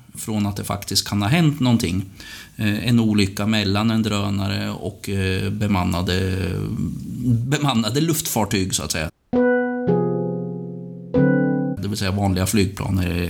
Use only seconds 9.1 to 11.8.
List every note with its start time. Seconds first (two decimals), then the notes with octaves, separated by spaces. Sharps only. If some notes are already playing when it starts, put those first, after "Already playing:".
9.33 B3 B4
9.87 C3 F3 G#4
11.14 D3 F#3 C4 B4